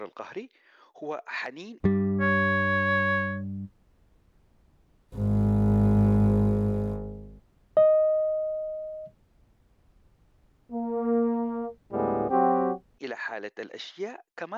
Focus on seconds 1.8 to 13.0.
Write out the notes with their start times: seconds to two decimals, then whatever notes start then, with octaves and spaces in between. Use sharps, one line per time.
1.84 G2 G3
2.21 C#5
5.15 G#1 G#2
7.77 D#5
10.72 A#3
11.91 D2 A2 G3 G#3 B3
12.30 F#3 C4 F#4 G4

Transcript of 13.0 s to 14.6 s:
إلى حالة الأشياء كما